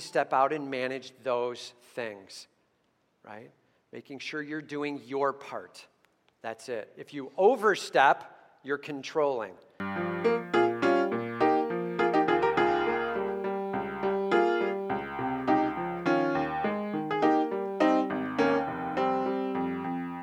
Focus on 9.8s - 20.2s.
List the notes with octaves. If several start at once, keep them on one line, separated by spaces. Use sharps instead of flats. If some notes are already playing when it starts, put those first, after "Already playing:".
Already playing: G2
F3
A#3
A#2 F4 G#4
G3 C#4 F4
A#2
A#3 D#4 G4
F3
A#3 F4 G#4
D#4 G4
D#2 F4 G#4
G4 A#4
C#2 F4 G#4
A#3
G3
G3
C#2
G3
A#3 F4 G#4
G3
C#2
C3
C#2 D#4 G4
F3
D#3 C#4 F4
D#2
G#3
D#3
G#4
A#3 D#4 G4
G3
G3 C4 D#4
G#1
D#2 A#3 C#4
F1
G3 C4
G3
F2
F2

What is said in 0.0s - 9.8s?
step out and manage those things, right? Making sure you're doing your part. That's it. If you overstep, you're controlling.